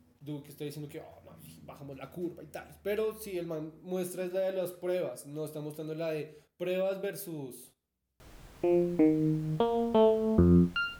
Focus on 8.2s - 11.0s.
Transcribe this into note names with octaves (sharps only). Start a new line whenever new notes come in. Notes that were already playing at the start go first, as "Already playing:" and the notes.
F3
D#3
A#3
A3
F2
F6